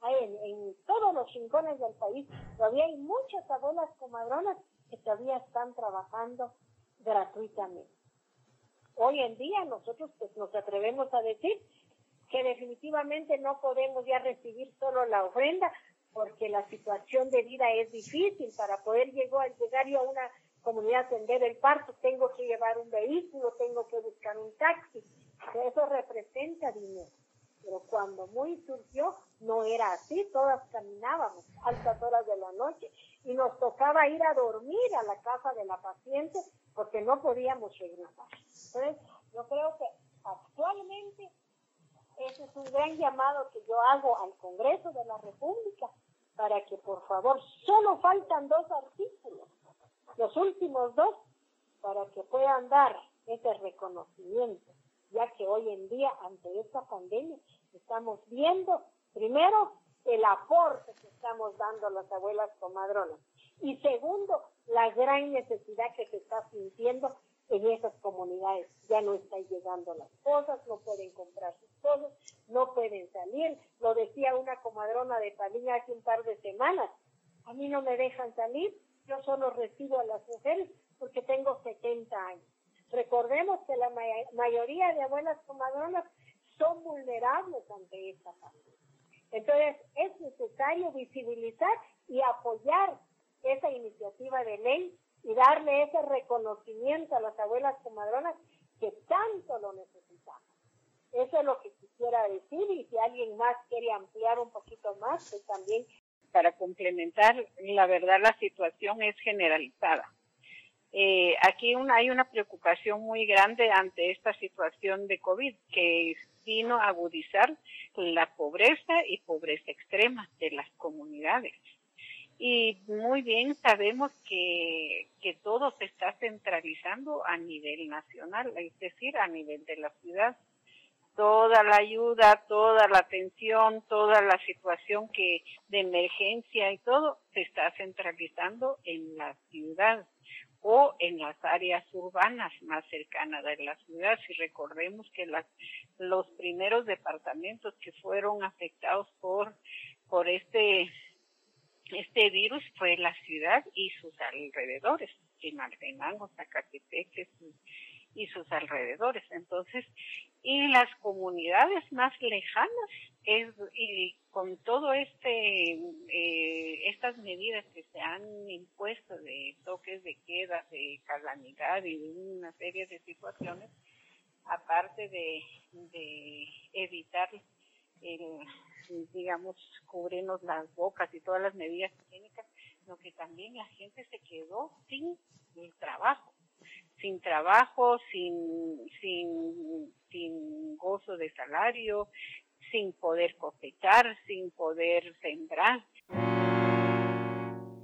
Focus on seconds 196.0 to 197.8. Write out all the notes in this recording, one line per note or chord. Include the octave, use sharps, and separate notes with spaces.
A#2 F#3 C#4